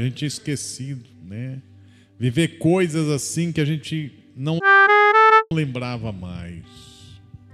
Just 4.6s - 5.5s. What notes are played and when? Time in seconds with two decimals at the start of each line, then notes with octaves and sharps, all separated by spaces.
4.63 G4
4.88 G#4
5.13 A4
5.31 A4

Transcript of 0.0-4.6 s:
gente tinha esquecido, né? Viver coisas assim que a gente não